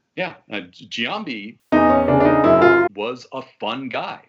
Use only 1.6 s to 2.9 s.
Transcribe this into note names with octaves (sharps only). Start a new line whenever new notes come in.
E2 D#4
C#4
C#3 D4
D4
D#4
F#2 E4
F4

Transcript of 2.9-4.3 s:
was a fun guy.